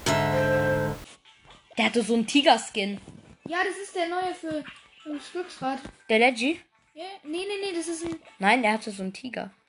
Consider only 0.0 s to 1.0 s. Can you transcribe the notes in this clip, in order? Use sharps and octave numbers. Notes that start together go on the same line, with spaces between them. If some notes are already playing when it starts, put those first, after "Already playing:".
G#2 D3 E5
C5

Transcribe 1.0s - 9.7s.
Der hatte so einen Tiger-Skin. Ja, das ist der neue für, für das Glücksrad. Der Leggy? Ja, nee, nee, nee, das ist ein. Nein, der hatte so einen Tiger.